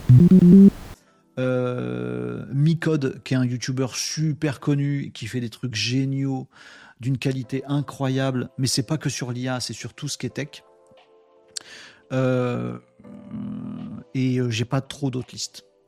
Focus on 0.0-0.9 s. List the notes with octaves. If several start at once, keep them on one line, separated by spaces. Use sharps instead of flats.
B2
F3
F#3
F3
G3